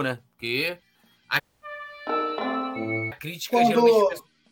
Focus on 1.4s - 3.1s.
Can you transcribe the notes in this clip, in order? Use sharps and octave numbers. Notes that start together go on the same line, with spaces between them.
D5
D#4 A#4 E6
A3 C4
A2 C#7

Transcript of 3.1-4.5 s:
crítica quando, geralmente...